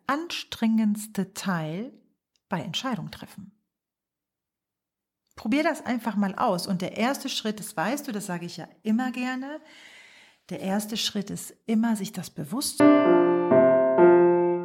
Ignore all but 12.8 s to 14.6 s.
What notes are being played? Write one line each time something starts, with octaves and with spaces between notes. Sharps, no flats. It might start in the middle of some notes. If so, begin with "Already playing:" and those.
Already playing: C3 D4
F3
C3
F3